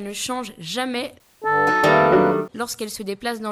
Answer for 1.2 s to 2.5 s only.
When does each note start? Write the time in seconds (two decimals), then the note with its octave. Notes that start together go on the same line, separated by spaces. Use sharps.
1.44 G2 D3 A4
1.67 F#3 D#4
1.83 F2 D#3 G3 A3 A#3 B4 D5 E6
2.12 F#3 D4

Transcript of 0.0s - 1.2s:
ne change jamais